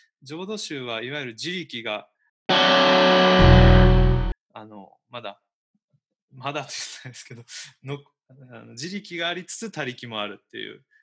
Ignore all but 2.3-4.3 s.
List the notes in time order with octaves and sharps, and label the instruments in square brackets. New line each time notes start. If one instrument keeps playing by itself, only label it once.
[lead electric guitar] F#3 D4
[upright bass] E1 E4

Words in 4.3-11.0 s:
あの、まだ、まだって言ったんですけど、のあの自力がありつつ他力もあるっていう